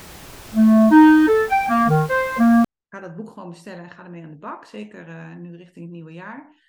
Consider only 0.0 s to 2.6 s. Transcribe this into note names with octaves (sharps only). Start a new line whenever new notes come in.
A3
D#4
A4
G5
A#3
D#3
C5
A#3